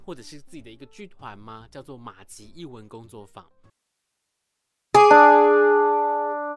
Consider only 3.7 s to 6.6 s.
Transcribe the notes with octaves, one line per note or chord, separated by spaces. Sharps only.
G#4 D6
D4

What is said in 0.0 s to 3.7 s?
或者是自己的一个剧团吗？叫做马奇艺文工作坊，